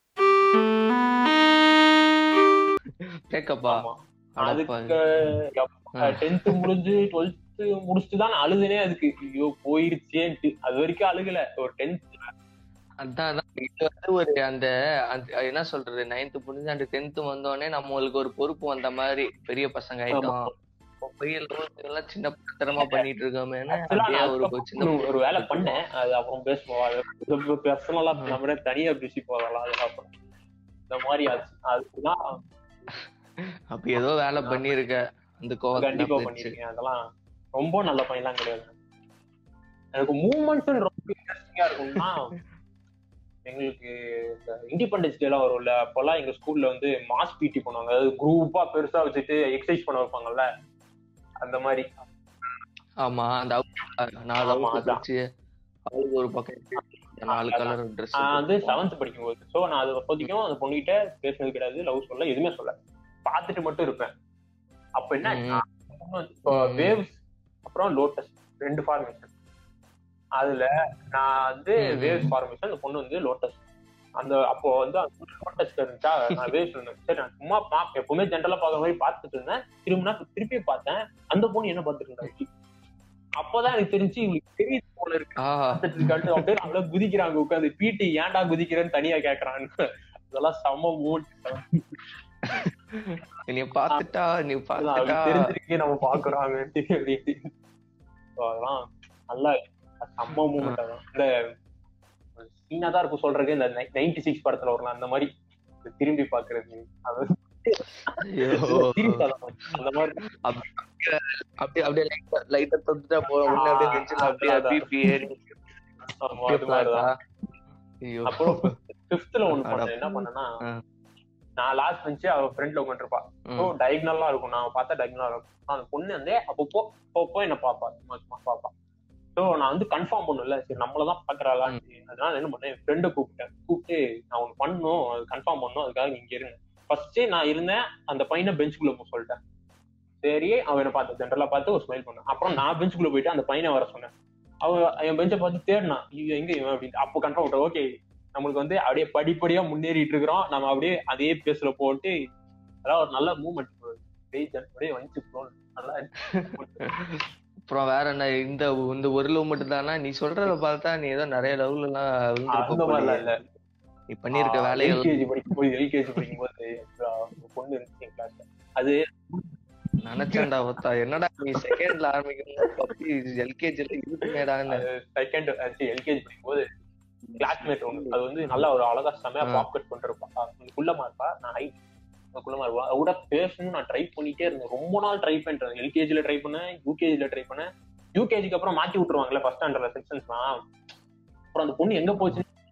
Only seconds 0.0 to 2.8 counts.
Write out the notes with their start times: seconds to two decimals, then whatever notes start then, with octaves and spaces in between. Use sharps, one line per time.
0.18 G4
0.53 A3
0.89 B3
1.26 D#4
2.33 G4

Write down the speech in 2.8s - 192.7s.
பிரேக்கப்பா அதுக்கு டென்த் முடிஞ்சு டுவெல்த் முடிச்சுட்டு தான் அழுதுனே அதுக்கு. ஐயோ போயிருச்சேன்ட்டு. அது வரைக்கும் அழுகல. ஒரு டென்த் அதான் அதான். இது வந்து ஒரு அந்த என்ன சொல்றது? நைன்த் முடிஞ்சு அந்த டென்த் வந்தோடனே நம்மளுக்கு ஒரு பொறுப்பு வந்த மாதிரி பெரிய பசங்க ஆயிட்டோம். பெரிய சின்ன பத்திரமா பண்ணிட்டு நான் ஒரு ஒரு சின்ன அதுக்கப்புறம் ஒரு வேலை பண்ணேன். அது அப்புறம் பேசுவோம். பர்சனலா நம்ம தனியா பேசி போகலாம் அதெல்லாம். இந்த மாதிரி ஆச்சு. அதுதான். அப்ப ஏதோ வேலை பண்ணிருக்க அந்த கோவத்துல கண்டிப்பா. பண்ணிருக்கேன் அதெல்லாம் ரொம்ப நல்ல பையன்லாம் கிடையாது. எனக்கு மூமெண்ட்ஸ் ரொம்ப இன்ட்ரெஸ்டிங்கா இருக்கும்னா எங்களுக்கு இந்த இண்டிபெண்டன்ஸ் டே எல்லாம் வரும்ல அப்பெல்லாம் எங்க ஸ்கூல்ல வந்து மாஸ் பிடி பண்ணுவாங்க. அதாவது குரூப்பா பெருசா வச்சுட்டு எக்ஸசைஸ் பண்ண வைப்பாங்கல்ல? அந்த மாதிரி. ஆமா அந்த ஒரு பக்கம் நாலு கலர் ட்ரெஸ் வந்து செவன்த் படிக்கும்போது. சோ நான் அது அப்போதைக்கும் அந்த பொண்ணுகிட்ட பேசுனது கிடையாது லவ் சொல்ல எதுவுமே சொல்ல. பார்த்துட்டு மட்டும் இருப்பேன். அப்ப என்ன. வேவ்ஸ் அப்புறம் லோட்டஸ் ரெண்டு ஃபார்மேஷன் அதுல நான் வந்து. வேவ்ஸ் ஃபார்மேஷன் அந்த பொண்ணு வந்து லோட்டஸ் அந்த அப்போ வந்து லோட்டஸ் இருந்துச்சா நான் வேவ்ஸ் இருந்தேன். சரி நான் சும்மா பா எப்பவுமே ஜென்ரலா பாக்குற மாதிரி பார்த்துட்டு இருந்தேன். திரும்பினா திருப்பி பார்த்தேன். அந்த பொண்ணு என்ன பார்த்துட்டு இருந்தா? அப்பதான் எனக்கு தெரிஞ்சு இவங்களுக்கு தெரியுது போல இருக்கு. பேர் அவ்வளவு குதிக்கிறாங்க உட்காந்து பிடி ஏன்டா குதிக்கிறேன்னு தனியா கேக்குறான்னு. அதெல்லாம் செம்ம மூட் நீ பாத்துட்டா நீ பாத்துட்டா தெரிஞ்சிருக்கே நம்ம பாக்குறாங்க அதெல்லாம் நல்லா செம்ம மூமெண்ட் அதான் இந்த சீனா தான் இருக்கும் சொல்றது இந்த நைன்டி சிக்ஸ் படத்துல வரலாம் அந்த மாதிரி திரும்பி பாக்குறது அது அப்புறம். பண்ணேன். என்ன பண்ணேன்னா ஆ. நான் லாஸ்ட் பெஞ்சு அவ ஃப்ரெண்ட்ல உட்காந்துருப்பா ஸோ. டயக்னலா இருக்கும். நான் பார்த்தா டயக்னலா இருக்கும். அந்த பொண்ணு வந்து அப்பப்போ அப்பப்போ என்ன பாப்பா சும்மா சும்மா பாப்பா ஸோ நான் வந்து கன்ஃபார்ம் பண்ணும்ல. சரி நம்மளதான் பாக்குறாளா அதனால என்ன பண்ணேன்? ஃப்ரெண்டை கூப்பிட்டேன். கூப்பிட்டு நான் ஒண்ணு பண்ணணும். அது கன்ஃபார்ம் பண்ணணும். அதுக்காக நீங்க இருங்க. ஃபர்ஸ்டே நான் இருந்தேன். அந்த பையனை பெஞ்சுக்குள்ள போக சொல்லிட்டேன். சரி அவன் என்ன பார்த்து ஜென்ரலா பார்த்து ஒரு ஸ்மைல் பண்ணான். அப்புறம் நான் பெஞ்சுக்குள்ள போயிட்டு அந்த பையனை வர சொன்னேன். அவன் என் பெஞ்சை பார்த்து தேடினான் ஐயோ, எங்க இவன்? அப்படின்னு அப்போ கன்ஃபார்ம் ஓகே நம்மளுக்கு வந்து அப்படியே படிப்படியா முன்னேறிட்டு இருக்கிறோம் நம்ம அப்படியே அதே பேஸ்ல போட்டு அதெல்லாம் ஒரு நல்ல. நல்லா அப்புறம் வேற என்ன இந்த இந்த ஒரு லவ் மட்டும் தானா? நீ சொல்றத பார்த்தா நீ ஏதோ நிறைய லவ்ல எல்லாம் நீ பண்ணிருக்க வேலைகள் எல்கேஜி படிக்கும்போது எல்கேஜி படிக்கும்போது அஹ், ஒரு பொண்ணு இருந்துச்சு என் கிளாஸ்ல அது நினைச்சேன்டா ஒத்தா. என்னடா நீ செகண்ட்ல ஆரம்பிக்கணும் எல்கேஜில இருக்குமேடான்னு செகண்ட் எல்கேஜி படிக்கும்போது கிளாஸ்மேட் அது வந்து நல்லா ஒரு அழகா செமையா ஆ. பாப் கட் பண்ணிருப்பா குள்ளமா இருப்பா நான் ஹைட் குள்ளமா இருப்பா கூட பேசணும் நான் ட்ரை பண்ணிட்டே இருந்தேன். ரொம்ப நாள் ட்ரை பண்ணிட்டேன். எல்கேஜில ட்ரை பண்ணேன் யூகேஜில ட்ரை பண்ணேன். யூகேஜிக்கு அப்புறம் மாத்தி விட்டுருவாங்கல்ல ஃபர்ஸ்ட் ஸ்டாண்டர்ட்ல செக்ஷன்ஸ்லாம் அப்புறம் அந்த பொண்ணு எங்க போச்சுன்னு